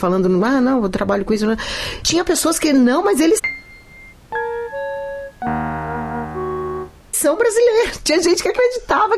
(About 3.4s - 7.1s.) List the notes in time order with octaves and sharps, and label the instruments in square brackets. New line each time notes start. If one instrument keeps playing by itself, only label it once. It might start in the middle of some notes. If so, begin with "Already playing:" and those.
[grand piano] C7
[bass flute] A#4 [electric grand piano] A5 G#6
[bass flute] C#5
[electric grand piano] D#2 F#5 [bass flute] A#3
[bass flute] F#4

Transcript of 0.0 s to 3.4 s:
falando, ah, não, eu trabalho com isso. Tinha pessoas que, não, mas eles